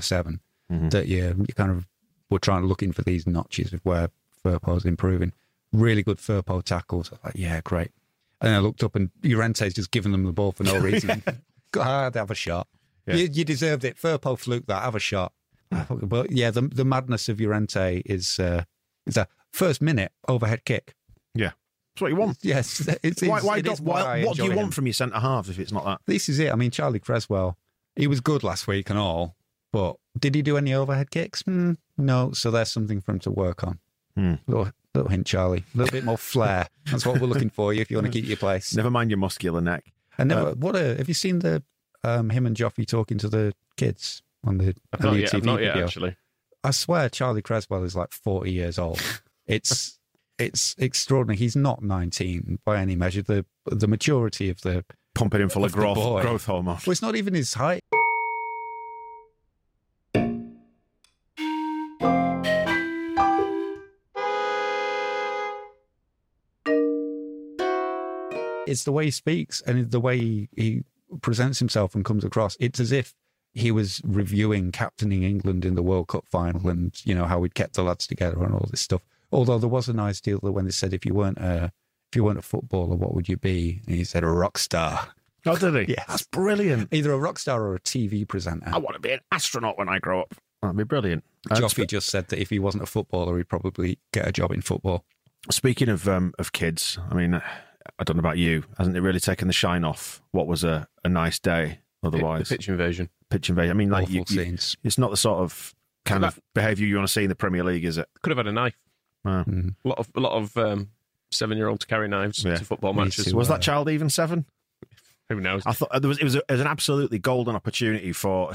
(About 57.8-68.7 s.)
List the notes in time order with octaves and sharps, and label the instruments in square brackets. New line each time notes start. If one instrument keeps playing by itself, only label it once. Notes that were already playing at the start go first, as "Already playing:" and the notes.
[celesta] A4 A#5 C#7
[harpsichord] A#1
[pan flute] D#4
[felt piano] F1 C4 D6 [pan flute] F5
[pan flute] D#5
[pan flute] E4 [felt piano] G6 B6
[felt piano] G5 D6
G4
[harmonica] G#4 B4 C5
[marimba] D4 A#4 D#5
[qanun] E4 F#4 C5
A#4 D#5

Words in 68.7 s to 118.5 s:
It's the way he speaks and the way he, he presents himself and comes across. It's as if he was reviewing captaining England in the World Cup final and you know how we'd kept the lads together and all this stuff. Although there was a nice deal that when they said if you weren't a if you weren't a footballer, what would you be? And he said a rock star, Oh, did he? Yes. That's brilliant. either a rock star or a TV presenter. I want to be an astronaut when I grow up. That'd be brilliant. Uh, Joffrey just said that if he wasn't a footballer, he'd probably get a job in football. Speaking of um, of kids, I mean, I don't know about you. Hasn't it really taken the shine off what was a, a nice day otherwise? The pitch invasion. pitch invasion. I mean, like Awful you, you- scenes. it's not the sort of kind But of behaviour you want to see in the Premier League, is it? Could have had a knife. Wow. Mm. A lot of a lot of um, seven year olds carry knives Yeah. to football Me matches. too. Was uh, that child even seven? Who knows? I thought there was it was, a, it was an absolutely golden opportunity for a